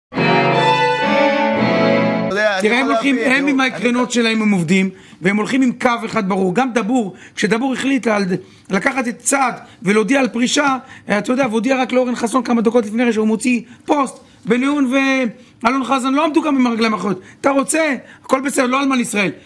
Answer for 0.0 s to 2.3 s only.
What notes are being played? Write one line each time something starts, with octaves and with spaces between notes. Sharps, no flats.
C#3 E3 F#3 A#3
B4 A5
A3 C#4 D4
B2 F3 A3 C#4 E4